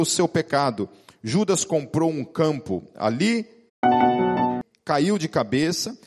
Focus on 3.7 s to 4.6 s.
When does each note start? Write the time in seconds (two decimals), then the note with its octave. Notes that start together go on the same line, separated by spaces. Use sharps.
3.83 B2 F#5
3.92 A5
4.00 B2 F#5
4.18 F#3
4.37 B2 A5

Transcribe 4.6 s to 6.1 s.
caiu de cabeça,